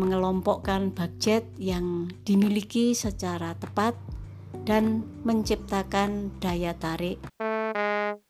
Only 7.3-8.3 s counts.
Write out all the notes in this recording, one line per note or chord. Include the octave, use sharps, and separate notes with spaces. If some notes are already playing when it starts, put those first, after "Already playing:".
A3
G#3